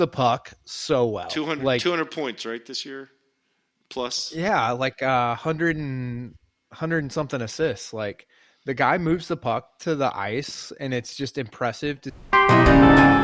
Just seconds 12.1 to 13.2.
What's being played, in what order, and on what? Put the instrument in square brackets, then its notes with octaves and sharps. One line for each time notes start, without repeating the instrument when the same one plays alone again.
[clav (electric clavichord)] G4 [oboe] C6
[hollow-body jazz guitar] B2 F#3 E4 [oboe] D#4
[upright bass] C#3 [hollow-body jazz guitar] E3 G3 A#3
[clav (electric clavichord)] G#2 [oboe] A4
[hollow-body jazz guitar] F#4 G5 G#5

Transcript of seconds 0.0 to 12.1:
the puck so well. 200, like 200 points, right, this year? Plus. yeah, like uh, hundred and hundred and something assists. Like the guy moves the puck to the ice, and it's just impressive to